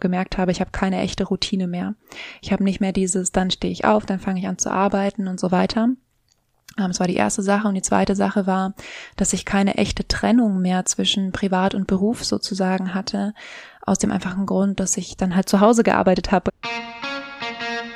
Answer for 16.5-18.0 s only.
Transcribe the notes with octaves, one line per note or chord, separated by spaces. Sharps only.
A#3
C#4
A#3
A#3